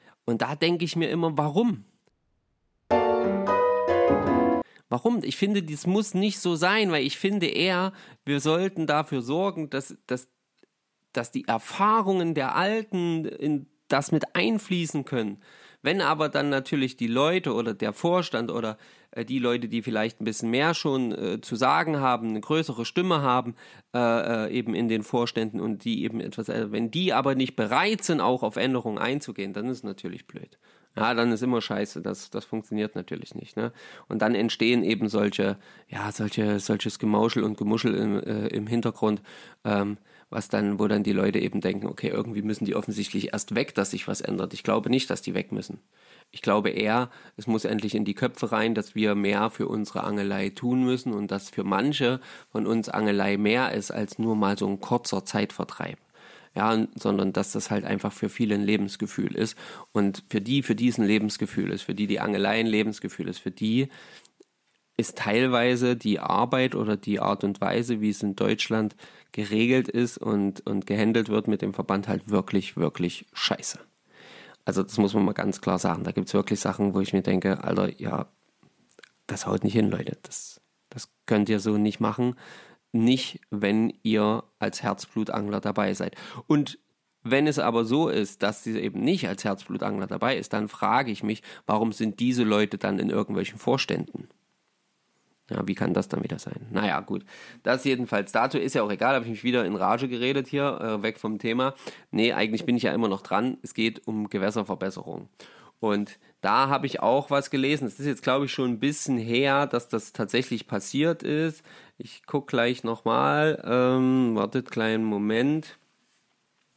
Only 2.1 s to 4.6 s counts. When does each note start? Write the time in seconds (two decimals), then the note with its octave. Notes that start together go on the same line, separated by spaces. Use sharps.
2.91 A#3 F#4 A4 D5 F5 A5
3.24 G3
3.47 B4 D#5 B5 D#6
3.88 F4 B4 C#5 C6
4.08 E1 G#4
4.26 B3 C#4 E4 F4